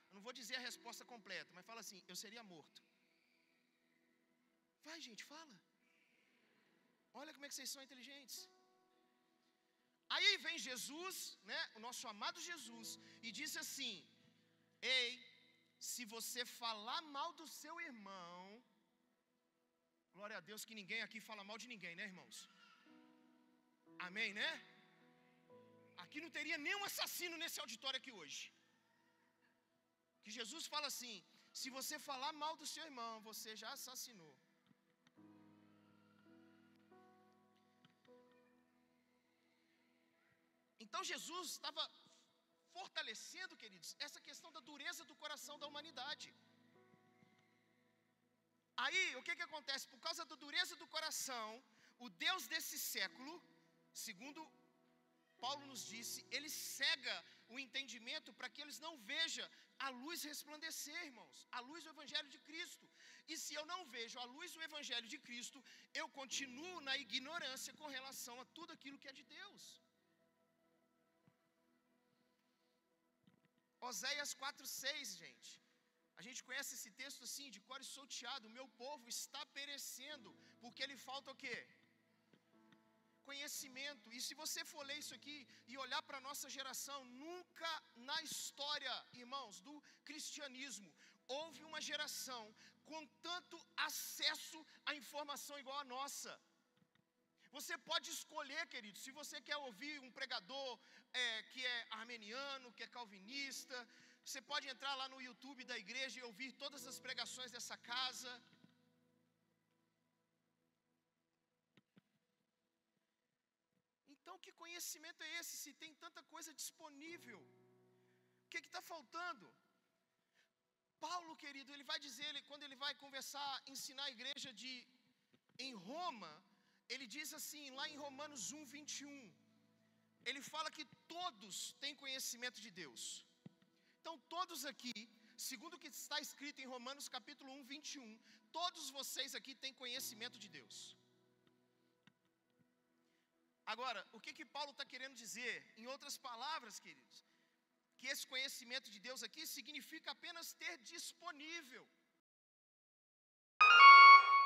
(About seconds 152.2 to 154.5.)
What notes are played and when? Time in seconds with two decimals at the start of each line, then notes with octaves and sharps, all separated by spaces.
153.61 D#6
153.70 F6
153.80 C#6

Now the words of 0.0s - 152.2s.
Não vou dizer a resposta completa, mas fala assim: eu seria morto. Vai, gente, fala. Olha como é que vocês são inteligentes. Aí vem Jesus, né, o nosso amado Jesus, e diz assim: Ei, se você falar mal do seu irmão, glória a Deus que ninguém aqui fala mal de ninguém, né, irmãos? Amém, né? Aqui não teria nenhum assassino nesse auditório aqui hoje. Que Jesus fala assim: se você falar mal do seu irmão, você já assassinou. Então Jesus estava fortalecendo, queridos, essa questão da dureza do coração da humanidade. Aí, o que, que acontece? Por causa da dureza do coração, o Deus desse século, segundo Paulo nos disse, ele cega o entendimento para que eles não vejam a luz resplandecer, irmãos, a luz do Evangelho de Cristo. E se eu não vejo a luz do Evangelho de Cristo, eu continuo na ignorância com relação a tudo aquilo que é de Deus. Oséias 4,6, gente. A gente conhece esse texto assim, de cor solteado. O meu povo está perecendo, porque ele falta o quê? Conhecimento. E se você for ler isso aqui e olhar para a nossa geração, nunca na história, irmãos, do cristianismo, houve uma geração com tanto acesso à informação igual a nossa. Você pode escolher, querido, se você quer ouvir um pregador é, que é armeniano, que é calvinista, você pode entrar lá no YouTube da igreja e ouvir todas as pregações dessa casa. Então, que conhecimento é esse se tem tanta coisa disponível? O que está faltando? Paulo, querido, ele vai dizer, ele, quando ele vai conversar, ensinar a igreja de em Roma, ele diz assim, lá em Romanos 1, 21, ele fala que todos têm conhecimento de Deus. Então, todos aqui, segundo o que está escrito em Romanos capítulo 1, 21, todos vocês aqui têm conhecimento de Deus. Agora, o que que Paulo está querendo dizer? Em outras palavras, queridos, que esse conhecimento de Deus aqui significa apenas ter disponível